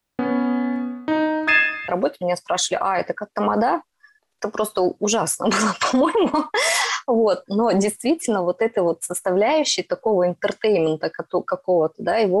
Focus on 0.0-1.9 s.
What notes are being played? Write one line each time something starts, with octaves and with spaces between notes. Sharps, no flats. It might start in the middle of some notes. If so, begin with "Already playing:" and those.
B3 C#4
D#4
D#6 G#6 A6 C7 D#7 E7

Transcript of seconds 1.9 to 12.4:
работе, меня спрашивали, а, это как тамада? Это просто ужасно было, по-моему. Вот. Но действительно вот этой вот составляющей такого интертеймента какого-то, да, его